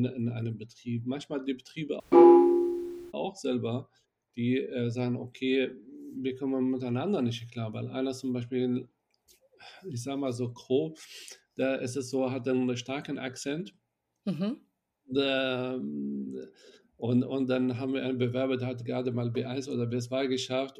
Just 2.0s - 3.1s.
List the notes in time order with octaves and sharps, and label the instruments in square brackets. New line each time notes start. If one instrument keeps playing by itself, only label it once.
[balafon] C#4 F4 G4 B4 G#5 B5